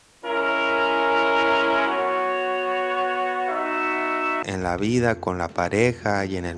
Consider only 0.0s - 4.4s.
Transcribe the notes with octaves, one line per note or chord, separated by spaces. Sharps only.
G#3 C#4 E4 A#4
B3 F#4 C#5
B3 D#4 F#4 E5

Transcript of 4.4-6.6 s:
en la vida con la pareja y en el